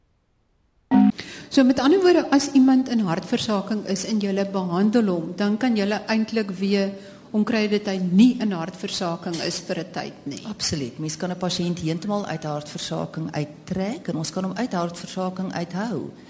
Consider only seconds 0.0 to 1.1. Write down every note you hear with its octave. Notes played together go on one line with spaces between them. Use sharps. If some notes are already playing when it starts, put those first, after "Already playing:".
G#3 C4